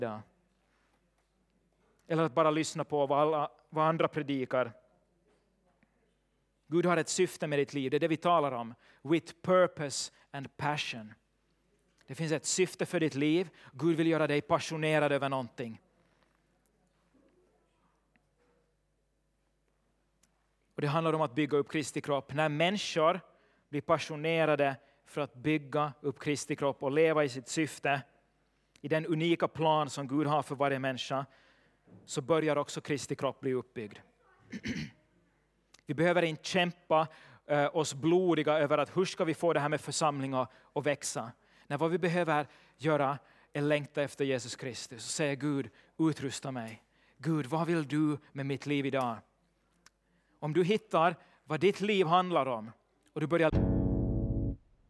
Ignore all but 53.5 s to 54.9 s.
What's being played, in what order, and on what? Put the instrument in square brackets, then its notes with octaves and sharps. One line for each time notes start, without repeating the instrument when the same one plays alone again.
[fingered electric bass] F#1 B1 F#2 A2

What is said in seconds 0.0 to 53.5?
idag? Eller att bara lyssna på vad, alla, vad andra predikar. Gud har ett syfte med ditt liv, det är det vi talar om. With purpose and passion. Det finns ett syfte för ditt liv. Gud vill göra dig passionerad över någonting. Och Det handlar om att bygga upp Kristi kropp. När människor blir passionerade för att bygga upp Kristi kropp och leva i sitt syfte, i den unika plan som Gud har för varje människa, så börjar också Kristi kropp bli uppbyggd. Vi behöver inte kämpa eh, oss blodiga över att hur ska vi få det här med församlingar att växa. Nej, vad vi behöver göra är längta efter Jesus Kristus och säga Gud, utrusta mig. Gud, vad vill du med mitt liv idag? Om du hittar vad ditt liv handlar om och du börjar